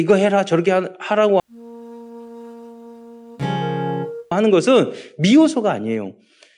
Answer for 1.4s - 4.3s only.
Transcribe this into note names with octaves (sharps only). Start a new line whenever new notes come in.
A#3
C#3 F3 G3 C#4
A#4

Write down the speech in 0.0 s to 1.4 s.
이거 해라 저렇게 하라고